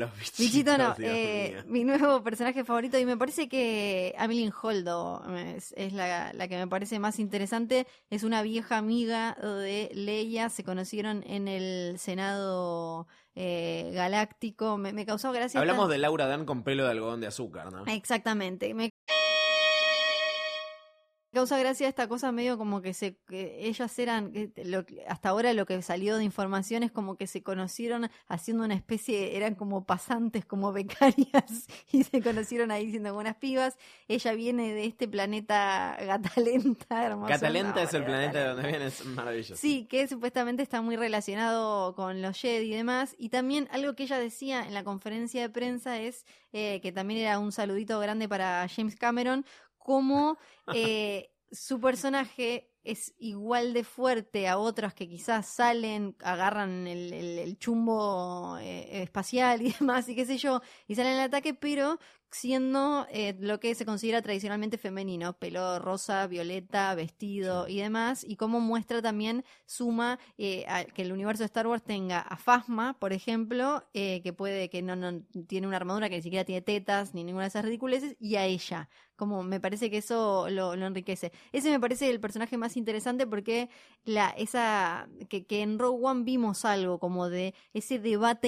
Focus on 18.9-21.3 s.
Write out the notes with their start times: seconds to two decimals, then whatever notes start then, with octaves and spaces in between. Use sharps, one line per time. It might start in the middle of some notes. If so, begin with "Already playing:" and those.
19.08 D#5 C#6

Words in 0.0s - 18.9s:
los bichitos. Bichito no, eh, mi nuevo personaje favorito y me parece que Amelie Holdo es, es la, la que me parece más interesante. Es una vieja amiga de Leia, se conocieron en el Senado eh, Galáctico. Me, me causó gracia. esta- Hablamos de Laura Dan con pelo de algodón de azúcar, ¿no? Exactamente, me